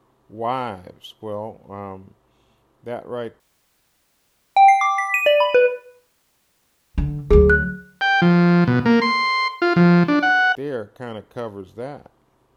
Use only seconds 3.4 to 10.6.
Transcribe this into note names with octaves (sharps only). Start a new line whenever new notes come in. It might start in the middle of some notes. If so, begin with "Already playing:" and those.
G5
C7
D6
B6
D#7
D5
B5
B4
D3
D2 F#3 G#4
F#6
G5
F3
B2
A#3
C6
F4
F3
D4
F#5